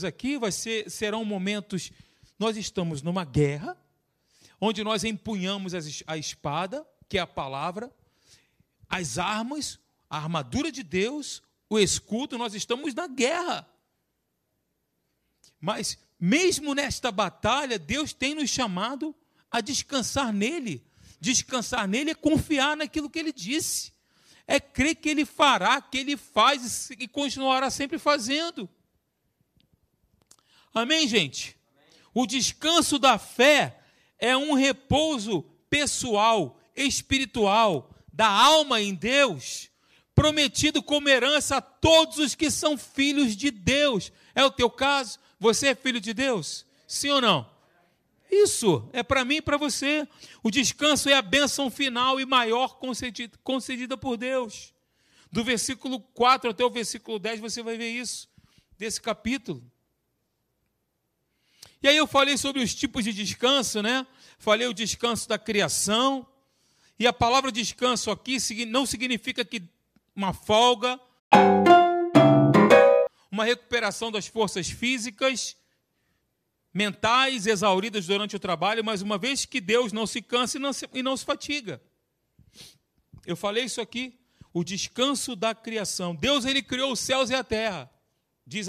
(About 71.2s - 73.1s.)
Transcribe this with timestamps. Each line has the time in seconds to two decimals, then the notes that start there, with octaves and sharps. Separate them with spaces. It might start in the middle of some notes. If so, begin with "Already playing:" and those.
71.33 G2 G3 C5 F#5 G#5
71.66 F4 F5
72.15 C#2 B2 D4 E5
72.54 G#2 F3 G3 G#3
72.70 B4 C#5 D#5 G5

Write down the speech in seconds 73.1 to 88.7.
uma recuperação das forças físicas, mentais exauridas durante o trabalho, mas uma vez que Deus não se cansa e não se, e não se fatiga. Eu falei isso aqui, o descanso da criação. Deus ele criou os céus e a terra, diz